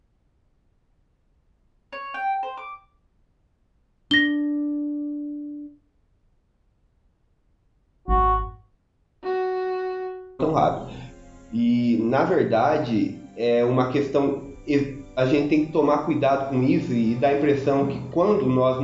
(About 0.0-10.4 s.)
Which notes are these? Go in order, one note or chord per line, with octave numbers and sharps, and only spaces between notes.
C#5
G5
C5
D6
D4 A#6 G7
G#1 F2 F#4
F#4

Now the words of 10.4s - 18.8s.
tão rápida. E na verdade é uma questão a gente tem que tomar cuidado com isso e dá a impressão que quando nós